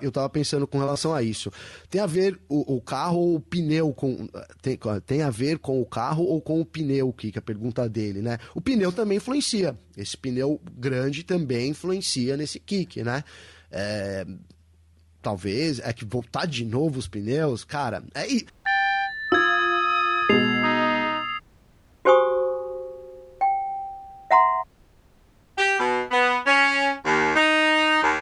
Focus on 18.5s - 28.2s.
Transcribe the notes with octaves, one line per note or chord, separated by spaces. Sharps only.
G5 A6
F4 D#6 E6 G#6
B2 G#3 C7 F7
D#4 D#6
F#4 G4 C5 G#5 C#6 D#6
G5
E5 F#5 A#5 C6
G4
B2
B3
C#4
D#2
D#4
D#2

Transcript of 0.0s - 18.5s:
eu tava pensando com relação a isso. Tem a ver o, o carro ou o pneu com. Tem, tem a ver com o carro ou com o pneu, que, é a pergunta dele, né? O pneu também influencia. Esse pneu grande também influencia nesse kick, né? É, talvez, é que voltar de novo os pneus, cara, é,